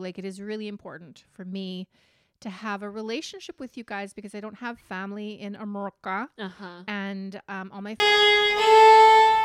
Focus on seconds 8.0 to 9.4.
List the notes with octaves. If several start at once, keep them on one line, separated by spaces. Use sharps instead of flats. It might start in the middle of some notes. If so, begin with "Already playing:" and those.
Already playing: G#4
A4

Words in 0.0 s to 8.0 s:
like, it is really important for me to have a relationship with you guys because I don't have family in America. Uh huh. and um, all my